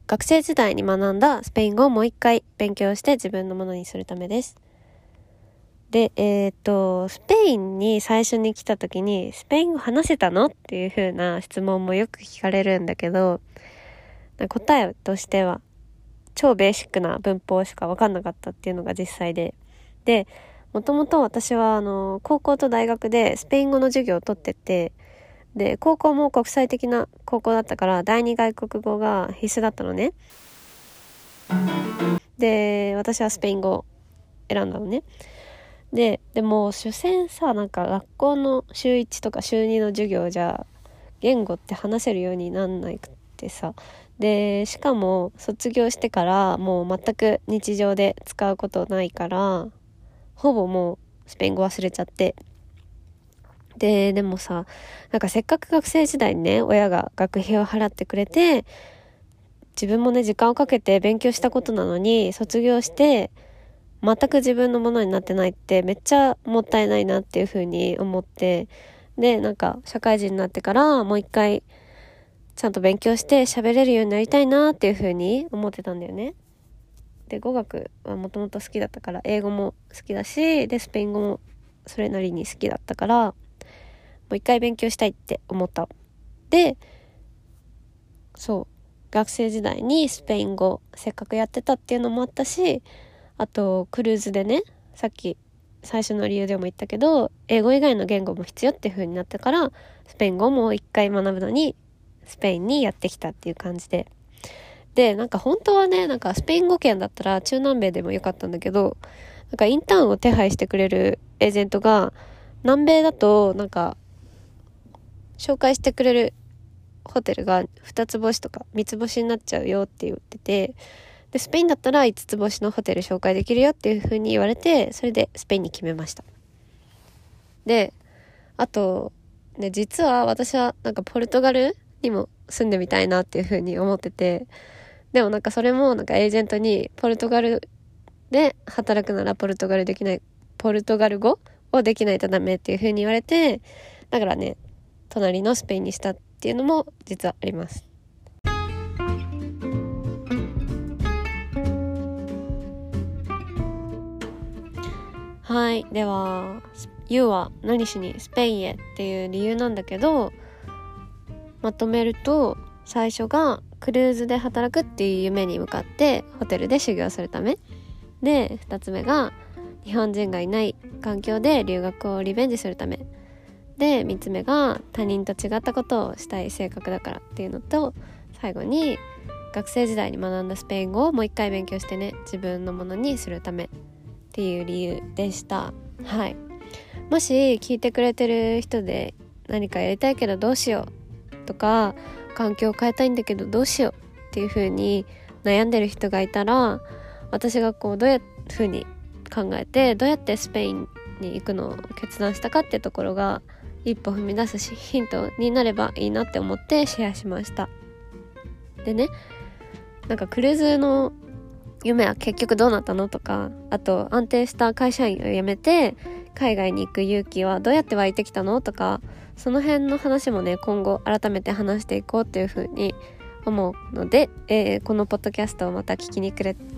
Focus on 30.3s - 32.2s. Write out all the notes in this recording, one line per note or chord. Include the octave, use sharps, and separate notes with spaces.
C#2 F#3
B2 D#3 D4 E4 F#4
A3
F3 G#3 A#3 C#4 E4 F4